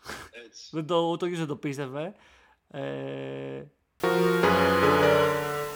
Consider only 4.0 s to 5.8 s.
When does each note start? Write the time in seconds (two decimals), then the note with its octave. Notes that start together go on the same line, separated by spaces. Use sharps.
4.03 F3 F#4 A#4
4.43 F#2 G#4 B4
4.83 D3 G#4 B4
5.03 A#4 D5